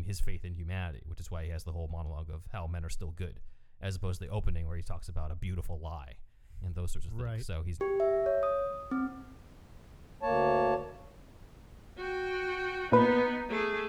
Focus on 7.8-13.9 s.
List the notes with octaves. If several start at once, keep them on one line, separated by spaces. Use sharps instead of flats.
G4
E5
C#5
D#6
C4
D2 A#3 C#5 A5
F#4 G5
A#2 B3 D#4 B4
A3 G#4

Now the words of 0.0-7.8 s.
his faith in humanity, which is why he has the whole monologue of how men are still good, as opposed to the opening where he talks about a beautiful lie and those sorts of things. Right. So he's